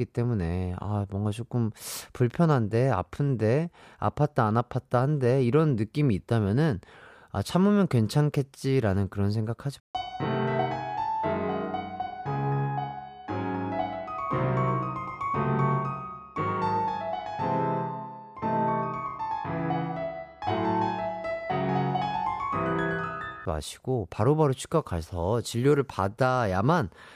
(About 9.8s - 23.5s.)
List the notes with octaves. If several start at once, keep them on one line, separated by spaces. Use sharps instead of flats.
F#5
C3 D#3 A3
E5
F#5
G#5
A5
F#2 D#3 G#3 E5
F#5
F#5
F#5
C#2 C#3 G#3 G#5
G#5
F#5
G#2 F#3 C#4 G#5
G#5
E5
F#5
E5
D#6
C#6
C2 C3 D#3 F#3 C4 C6
C#6
D#6
C6
C6
C#6
C#2 C3 F#3 A3 D#6
C#6
D#6
G#2 D#3 F#3 C#6
A5
G#5
E5
F#5
G#5
C3 E3 G#3 C4 A5
C6
C3 E3 A3 D#4 A5
C#6
D#6
C#6
C6
A5
G#5
C#2 C#3 E3 G#5
F#5
E5
G#5
A2 F#3 A3 F#5
C6
A5
G#5
E5
E5
C#2 C#3 F#3 F#5
G#5
F#5
F#5
G#5
A5
C6
C#6
C2 C3 E3 D#6
F#6
G#6
F#6
D#6
E6
A6